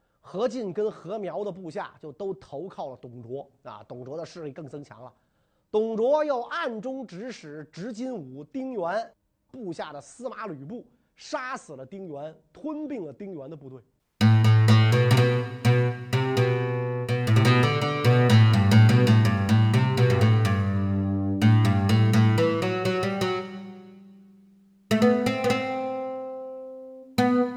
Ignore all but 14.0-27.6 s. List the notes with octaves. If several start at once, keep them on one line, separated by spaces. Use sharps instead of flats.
A2
A2
A2
B2
C3
B2
B2
C3
B2
B2
A2
C3
B2
D3
D3
B2
A2
G2
A2
B2
A2
G2
A2
C3
B2
G2
A2
G2
A2
G2
A2
A2
E3
F#3
F#3
G3
F#3
A3
B3
C4
B3
C4
B3